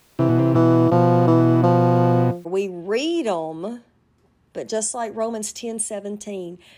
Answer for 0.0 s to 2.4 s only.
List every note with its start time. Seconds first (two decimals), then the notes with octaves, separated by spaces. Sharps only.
0.19 C3 E3
0.29 B2
0.39 C3
0.55 B2 E3
0.91 B2 F3
1.27 E3
1.63 F3